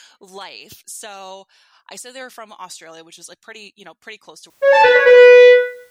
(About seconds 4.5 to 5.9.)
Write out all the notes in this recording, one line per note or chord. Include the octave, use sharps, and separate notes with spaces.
C#5
A5
B4
C#5
B4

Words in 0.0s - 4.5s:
life. So I said they were from Australia, which is like pretty, you know, pretty close to